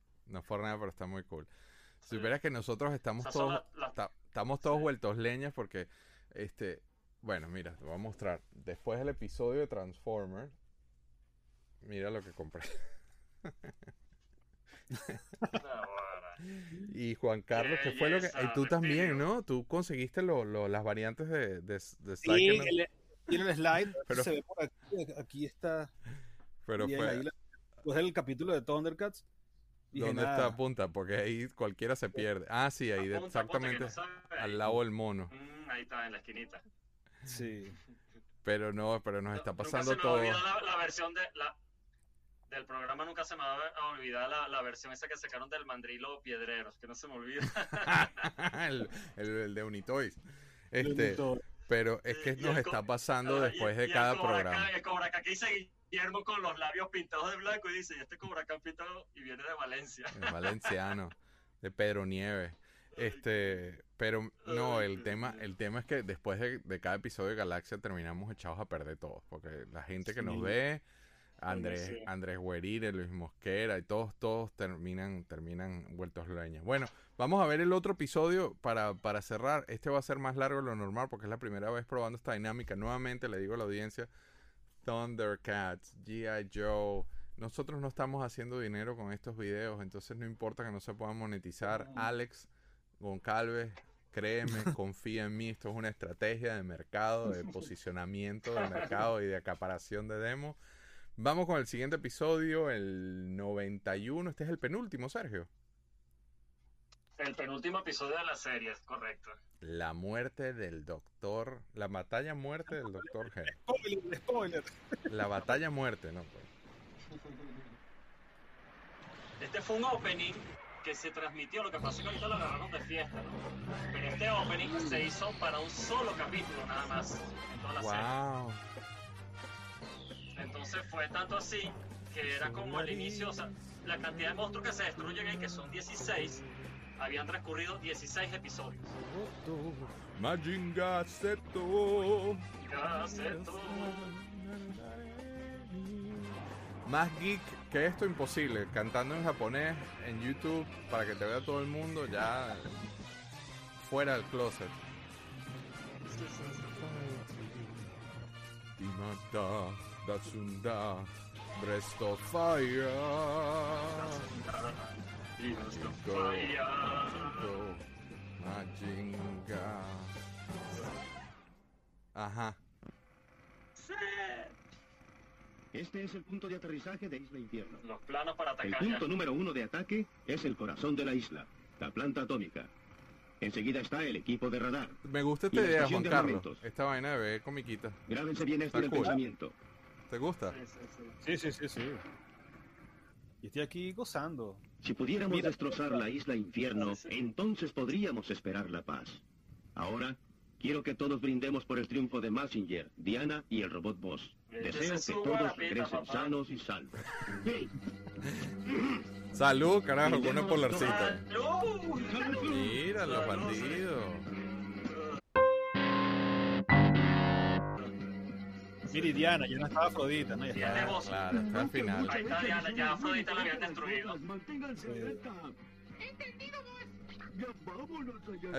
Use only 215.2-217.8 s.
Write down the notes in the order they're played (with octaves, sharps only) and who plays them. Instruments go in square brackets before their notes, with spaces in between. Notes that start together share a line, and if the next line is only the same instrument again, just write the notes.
[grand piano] C5
[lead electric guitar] G3 C#4
[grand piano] G1 B6 [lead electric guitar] G#2 G3
[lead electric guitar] F#3 C#4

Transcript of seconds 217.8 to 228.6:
Miridiana, ya no estaba Afrodita, ¿no? Ya estaba. Claro, está al final. Ahí está Diana, ya Afrodita la habían destruido. Manténganse Ya vámonos allá.